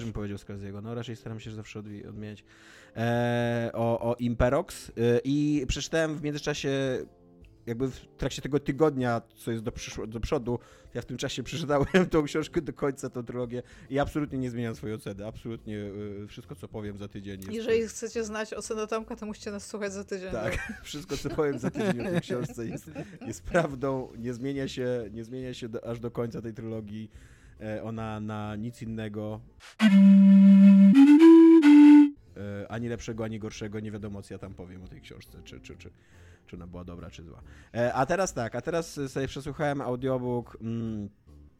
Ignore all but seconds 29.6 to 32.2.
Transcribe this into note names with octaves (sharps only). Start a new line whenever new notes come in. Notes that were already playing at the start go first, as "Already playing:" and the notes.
A3
G3
C#4
D4
E4
D4